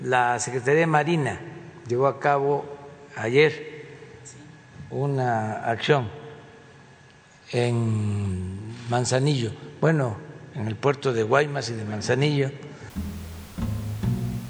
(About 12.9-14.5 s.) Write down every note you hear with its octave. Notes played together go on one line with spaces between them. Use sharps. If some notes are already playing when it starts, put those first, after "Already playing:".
E2 G#3
D#2 G#2
B1 A#2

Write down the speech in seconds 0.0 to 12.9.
la Secretaría de Marina llevó a cabo ayer una acción en Manzanillo. Bueno, en el puerto de Guaymas y de Manzanillo,